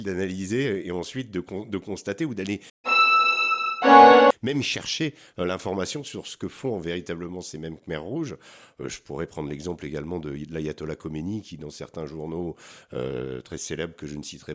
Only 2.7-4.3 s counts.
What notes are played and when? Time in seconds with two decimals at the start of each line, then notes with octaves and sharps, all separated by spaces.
2.87 E6
3.83 A#3 B3 C#4 D4 C#5 F#5